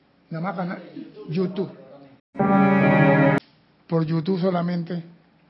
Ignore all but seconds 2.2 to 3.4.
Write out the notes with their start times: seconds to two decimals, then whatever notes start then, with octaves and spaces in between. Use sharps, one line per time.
2.39 C#3 G3
2.81 D#3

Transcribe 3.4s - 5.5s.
Por YouTube solamente.